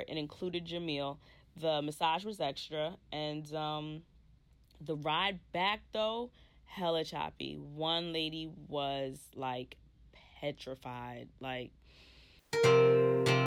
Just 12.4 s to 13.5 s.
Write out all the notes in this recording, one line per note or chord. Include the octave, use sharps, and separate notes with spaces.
A#4
C3 F3 C4 C5
C3 F3 C4